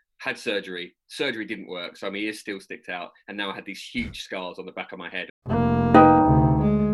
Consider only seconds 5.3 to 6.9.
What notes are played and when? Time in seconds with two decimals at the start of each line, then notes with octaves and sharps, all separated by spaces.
5.46 F1 A#3
5.94 D#4 B4 G5
6.24 D2 C3
6.61 G#3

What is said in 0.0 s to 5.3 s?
Had surgery. Surgery didn't work, so my ears still sticked out, and now I had these huge scars on the back of my head.